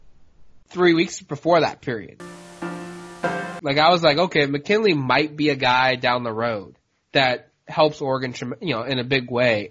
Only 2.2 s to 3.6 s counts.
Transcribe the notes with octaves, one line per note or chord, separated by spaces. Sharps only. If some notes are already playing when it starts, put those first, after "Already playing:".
Already playing: F2 F3 D4 D5
F2 F3 D4
F2 D3 G3 C5 F5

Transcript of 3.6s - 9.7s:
Like I was like, okay, McKinley might be a guy down the road that helps Oregon, you know, in a big way.